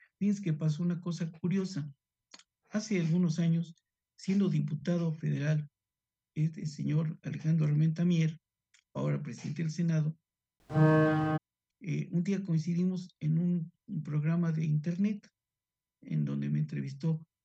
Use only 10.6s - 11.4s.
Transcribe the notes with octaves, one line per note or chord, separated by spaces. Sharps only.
D#3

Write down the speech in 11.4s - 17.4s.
eh, un día coincidimos en un, un programa de internet en donde me entrevistó